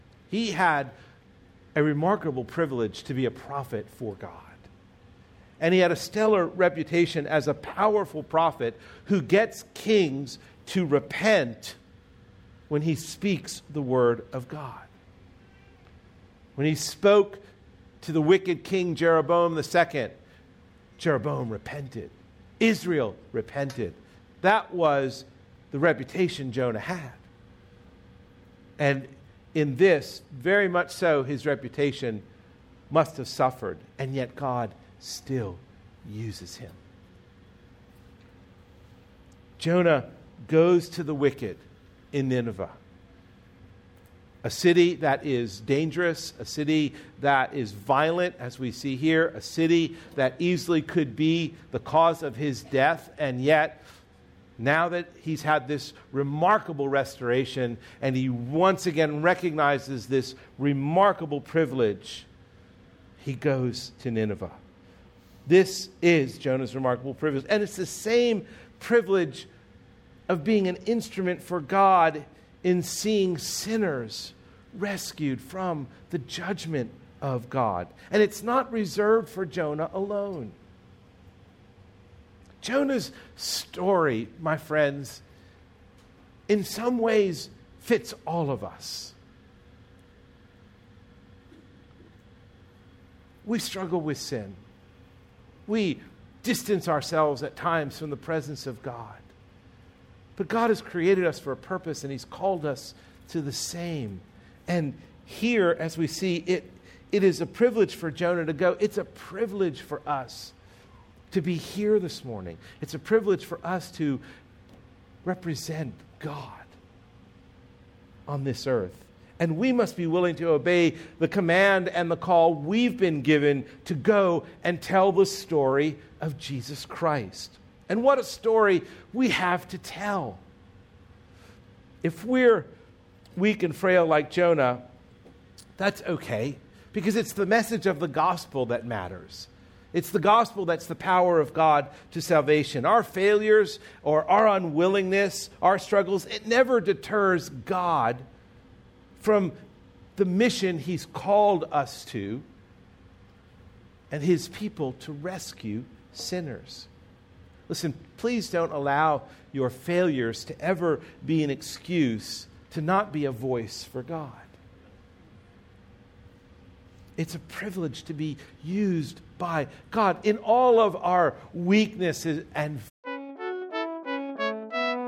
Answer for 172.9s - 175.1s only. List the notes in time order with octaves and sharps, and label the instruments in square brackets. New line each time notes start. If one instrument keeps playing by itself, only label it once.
[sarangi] C#4 [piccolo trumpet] B4
[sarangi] F#4 [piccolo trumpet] A4
[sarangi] E4 [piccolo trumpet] A4
[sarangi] C#4 [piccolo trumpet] B4
[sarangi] A3 [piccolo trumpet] C#5
[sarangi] B3 [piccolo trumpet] E5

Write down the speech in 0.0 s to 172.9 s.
He had a remarkable privilege to be a prophet for God. And he had a stellar reputation as a powerful prophet who gets kings to repent when he speaks the word of God. When he spoke to the wicked king Jeroboam II, Jeroboam repented. Israel repented. That was the reputation Jonah had. And in this, very much so, his reputation must have suffered, and yet God still uses him. Jonah goes to the wicked in Nineveh, a city that is dangerous, a city that is violent, as we see here, a city that easily could be the cause of his death, and yet now that he's had this remarkable restoration and he once again recognizes this remarkable privilege, he goes to Nineveh. This is Jonah's remarkable privilege. And it's the same privilege of being an instrument for God in seeing sinners rescued from the judgment of God. And it's not reserved for Jonah alone. Jonah's story, my friends, in some ways fits all of us. We struggle with sin. We distance ourselves at times from the presence of God. But God has created us for a purpose and He's called us to the same. And here, as we see, it, it is a privilege for Jonah to go. It's a privilege for us to be here this morning. It's a privilege for us to represent God on this earth. And we must be willing to obey the command and the call we've been given to go and tell the story of Jesus Christ. And what a story we have to tell. If we're weak and frail like Jonah, that's okay because it's the message of the gospel that matters. It's the gospel that's the power of God to salvation. Our failures or our unwillingness, our struggles, it never deters God from the mission He's called us to and His people to rescue sinners. Listen, please don't allow your failures to ever be an excuse to not be a voice for God. It's a privilege to be used by God in all of our weaknesses and